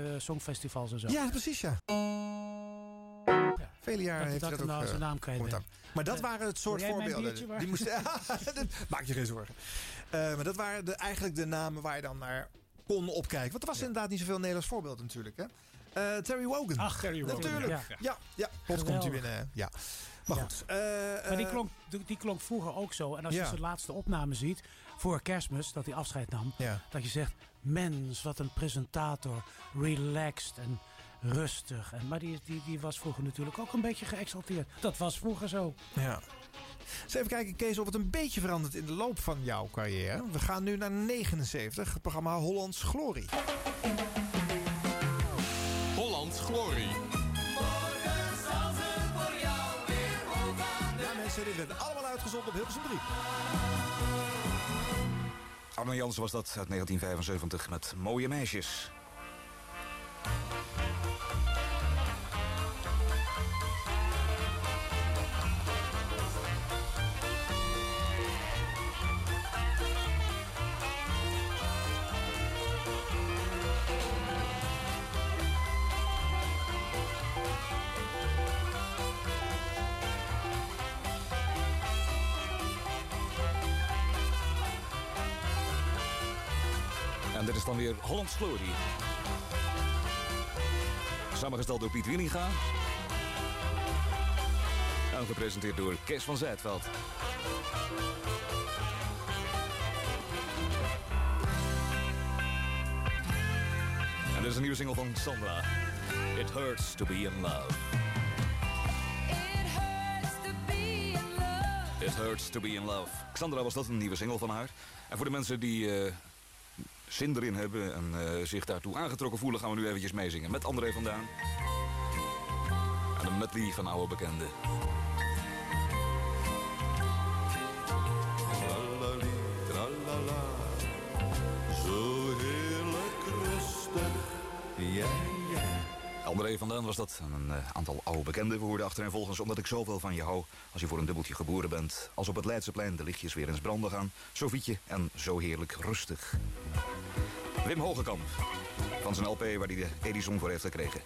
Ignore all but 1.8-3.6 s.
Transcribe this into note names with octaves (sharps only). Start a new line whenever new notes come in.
G#3
D#3 F#3 B3 F#4 A#4 E6